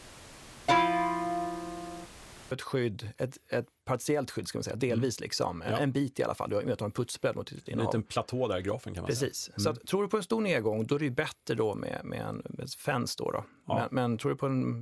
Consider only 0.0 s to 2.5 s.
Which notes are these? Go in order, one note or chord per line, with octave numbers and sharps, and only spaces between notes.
F3 E4 F4 F5